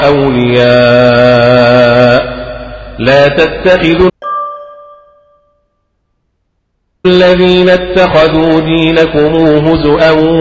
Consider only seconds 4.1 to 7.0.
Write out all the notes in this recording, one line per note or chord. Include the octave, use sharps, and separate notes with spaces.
D5 D6